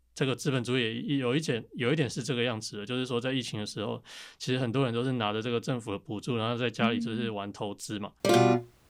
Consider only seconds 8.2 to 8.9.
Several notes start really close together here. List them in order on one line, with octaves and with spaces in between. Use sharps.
G3 F4 B2